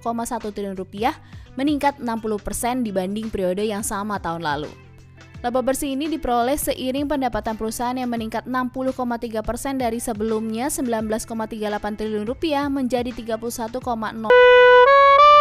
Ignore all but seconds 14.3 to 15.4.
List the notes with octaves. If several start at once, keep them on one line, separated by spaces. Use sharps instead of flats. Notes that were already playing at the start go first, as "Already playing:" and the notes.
Already playing: B4
C#5
D5